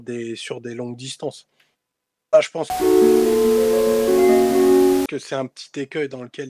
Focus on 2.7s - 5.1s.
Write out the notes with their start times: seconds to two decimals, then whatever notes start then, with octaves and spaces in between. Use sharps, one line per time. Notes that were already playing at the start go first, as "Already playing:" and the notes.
Already playing: F#5
2.80 D#4 F#4 A4
3.02 A#3
3.23 F4 A4
3.45 A#3
3.58 C5
3.65 F4 A4
3.73 C#5
3.86 A#3
4.07 C#4 F#4
4.18 F5
4.29 A#3 D#5
4.51 C#4 F#4
4.72 C#4